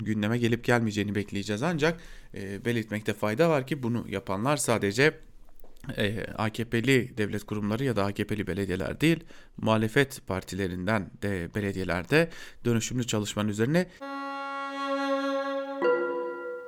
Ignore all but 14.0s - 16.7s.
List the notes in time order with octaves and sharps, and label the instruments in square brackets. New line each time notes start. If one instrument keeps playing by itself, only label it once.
[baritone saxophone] C#4
[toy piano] F4 B4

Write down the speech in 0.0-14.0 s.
gündeme gelip gelmeyeceğini bekleyeceğiz ancak e, belirtmekte fayda var ki bunu yapanlar sadece e, AKP'li devlet kurumları ya da AKP'li belediyeler değil muhalefet partilerinden de belediyelerde dönüşümlü çalışmanın üzerine